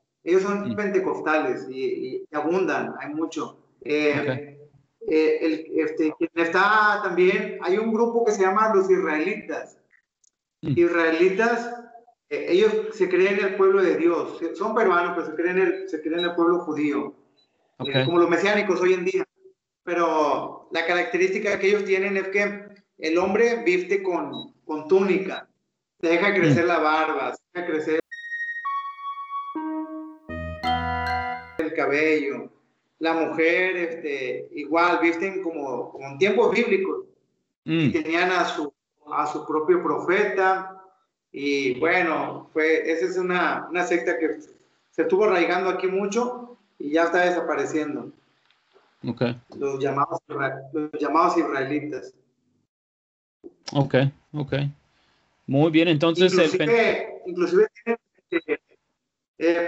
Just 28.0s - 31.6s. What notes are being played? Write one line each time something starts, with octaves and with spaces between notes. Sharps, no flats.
A#6
C#6
D#4
E2 D#5
E2 B3 F5 F#5 B5 E6 G7
F#5 G6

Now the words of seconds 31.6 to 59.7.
el cabello, la mujer, este, igual, visten como, como en tiempos bíblicos. Mm. tenían a su, a su propio profeta. Y bueno, fue, esa es una, una secta que se estuvo arraigando aquí mucho y ya está desapareciendo. Okay. Los, llamados, los llamados israelitas. Ok, ok. Muy bien, entonces... Inclusive, eh,